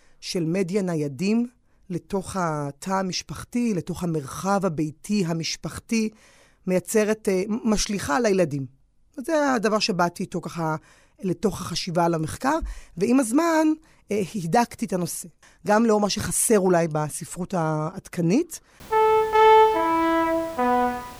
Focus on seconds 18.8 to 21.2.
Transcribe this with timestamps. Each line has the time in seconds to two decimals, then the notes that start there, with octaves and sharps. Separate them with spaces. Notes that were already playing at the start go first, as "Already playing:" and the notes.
18.92 A4
19.33 A4
19.75 E4
20.58 B3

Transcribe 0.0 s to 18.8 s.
של מדיה ניידים לתוך התא המשפחתי, לתוך המרחב הביתי המשפחתי, מייצרת, אה, משליכה על הילדים. זה הדבר שבאתי איתו ככה לתוך החשיבה על המחקר, ועם הזמן אה, הידקתי את הנושא. גם לאור מה שחסר אולי בספרות העדכנית,